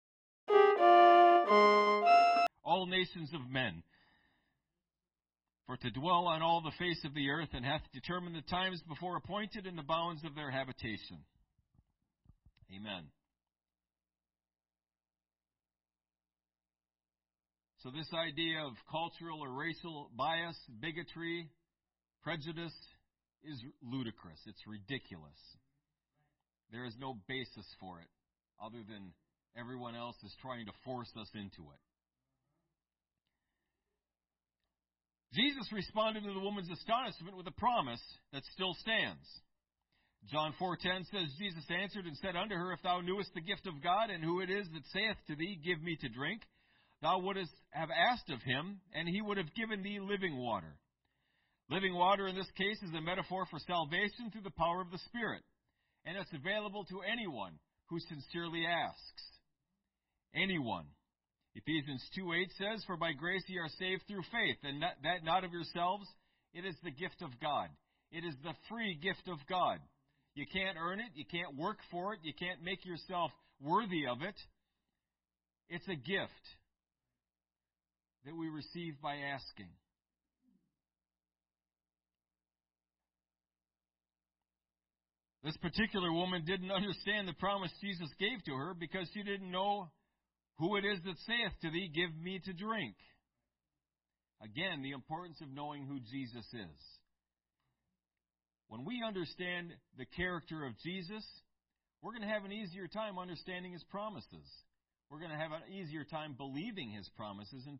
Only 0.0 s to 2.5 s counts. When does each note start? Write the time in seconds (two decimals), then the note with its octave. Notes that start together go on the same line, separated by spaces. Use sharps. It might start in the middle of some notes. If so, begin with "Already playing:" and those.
0.49 G4 G#4
0.79 F4 D5
1.48 G#3 C6
2.04 F5 E6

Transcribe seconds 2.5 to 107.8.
all nations of men, for to dwell on all the face of the earth, and hath determined the times before appointed and the bounds of their habitation." Amen. So, this idea of cultural or racial bias, bigotry, prejudice is ludicrous. It's ridiculous. There is no basis for it other than everyone else is trying to force us into it. Jesus responded to the woman's astonishment with a promise that still stands. John 4:10 says Jesus answered and said unto her if thou knewest the gift of God and who it is that saith to thee give me to drink thou wouldst have asked of him, and he would have given thee living water. Living water in this case is a metaphor for salvation through the power of the Spirit, and it's available to anyone who sincerely asks. Anyone. Ephesians 2 8 says, For by grace ye are saved through faith, and not, that not of yourselves, it is the gift of God. It is the free gift of God. You can't earn it, you can't work for it, you can't make yourself worthy of it. It's a gift that we receive by asking. This particular woman didn't understand the promise Jesus gave to her because she didn't know who it is that saith to thee, Give me to drink. Again, the importance of knowing who Jesus is. When we understand the character of Jesus, we're going to have an easier time understanding his promises we're going to have an easier time believing his promises and